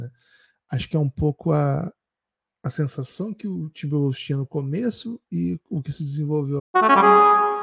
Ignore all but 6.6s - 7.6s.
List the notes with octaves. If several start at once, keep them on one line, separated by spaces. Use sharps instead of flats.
F#4
A3
C#4
G3
G#4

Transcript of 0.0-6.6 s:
né? Acho que é um pouco a, a sensação que o Timberwolves tinha no começo e o que se desenvolveu